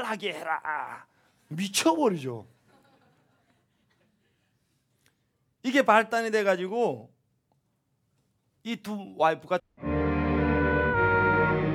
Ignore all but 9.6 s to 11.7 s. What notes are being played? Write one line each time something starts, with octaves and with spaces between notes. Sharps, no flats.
D#2 D3 G3 A#3 C5
B4
A1 G2 D#3 F#3 A#4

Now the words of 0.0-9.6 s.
하게 해라. 미쳐버리죠. 이게 발단이 돼가지고 이두 와이프가